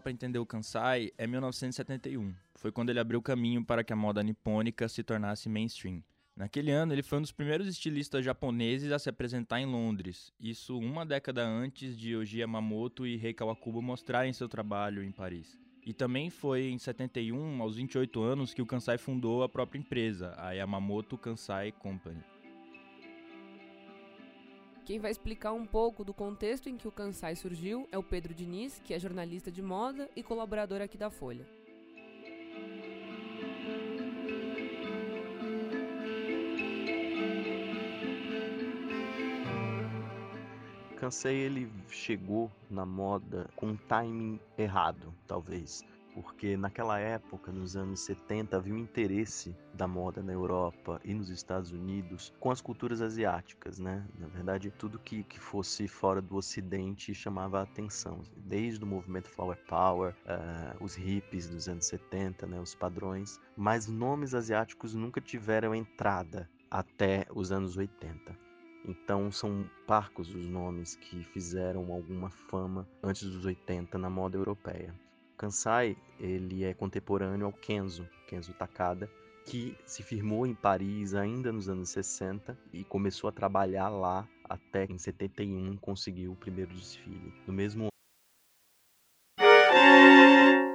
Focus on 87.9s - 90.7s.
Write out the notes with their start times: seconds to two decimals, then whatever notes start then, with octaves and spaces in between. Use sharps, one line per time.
89.40 G#4 A#4 D5 F#5
89.73 C#4 F#4 C5 A5 A#5